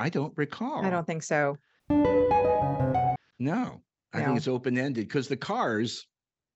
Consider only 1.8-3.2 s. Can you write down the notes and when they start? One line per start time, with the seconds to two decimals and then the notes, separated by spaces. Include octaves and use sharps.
1.90 D4
2.05 B4
2.31 G#5
2.45 D#5
2.62 C#3
2.80 C3
2.94 F#5